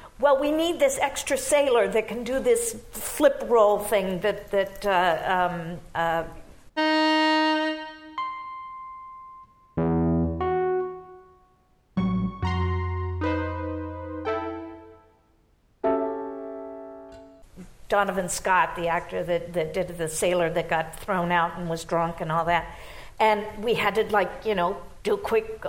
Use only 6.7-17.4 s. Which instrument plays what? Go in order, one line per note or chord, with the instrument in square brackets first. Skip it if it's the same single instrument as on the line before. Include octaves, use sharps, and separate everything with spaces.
[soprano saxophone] D#4
[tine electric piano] C6
E2
F#4
[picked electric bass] A1 F#3 G3 [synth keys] C#6
[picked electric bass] F2 [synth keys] F#4 A#5 C6
[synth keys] D#4 B4 C5
E4 A4 G5
[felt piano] C#4 G4 A4 E5 A5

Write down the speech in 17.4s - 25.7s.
Donovan Scott, the actor that, that did the sailor that got thrown out and was drunk and all that, and we had to like you know do quick.